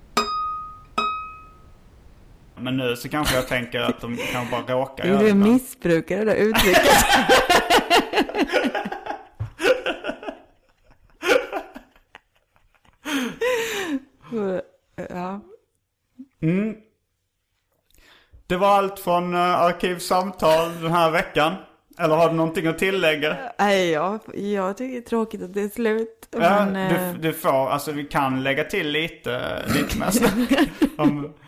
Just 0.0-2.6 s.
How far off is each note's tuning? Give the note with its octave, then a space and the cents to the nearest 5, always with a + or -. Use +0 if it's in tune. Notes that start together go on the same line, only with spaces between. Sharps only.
D#6 +5
D#6 +30